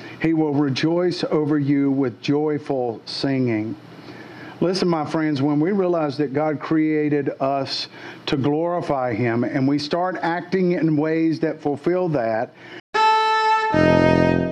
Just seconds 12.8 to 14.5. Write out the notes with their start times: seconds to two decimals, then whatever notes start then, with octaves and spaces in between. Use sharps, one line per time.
12.94 A4
13.73 F1 D#4